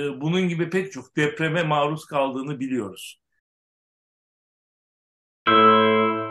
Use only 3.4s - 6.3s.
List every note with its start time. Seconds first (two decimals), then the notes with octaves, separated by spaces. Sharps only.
5.47 A2 E4 C5 E5